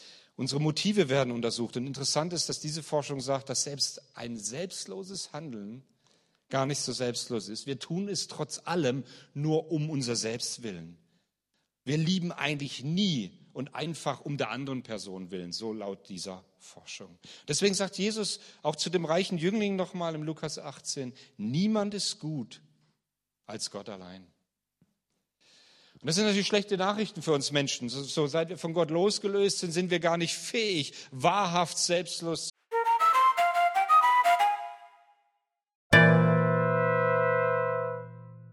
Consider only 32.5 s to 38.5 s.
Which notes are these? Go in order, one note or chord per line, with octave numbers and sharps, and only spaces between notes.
A#4
A#5
E6
C6
F5
F5
G5
D#6
B5
F5
G#5
A#2 E3 B4 C5 D5 E5